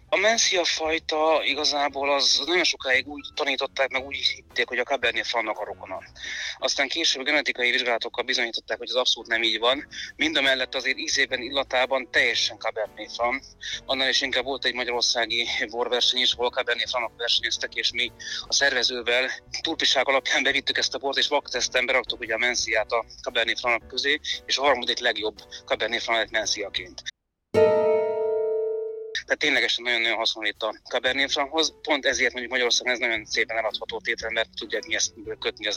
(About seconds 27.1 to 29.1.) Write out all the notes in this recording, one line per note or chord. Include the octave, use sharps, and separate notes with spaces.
A4 A#4 D#5 E5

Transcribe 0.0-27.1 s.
A Mencia fajta igazából az nagyon sokáig úgy tanították, meg úgy hitték, hogy a Cabernet Franc a rokona. Aztán később genetikai vizsgálatokkal bizonyították, hogy ez abszolút nem így van. Mind a mellett azért ízében, illatában teljesen Cabernet Franc. Annál is inkább volt egy magyarországi borverseny is, ahol Cabernet Franc versenyeztek, és mi a szervezővel turpiság alapján bevittük ezt a bort, és vakteszten beraktuk ugye a Menciát a Cabernet Franc közé, és a harmadik legjobb Cabernet Franc lett Menciaként.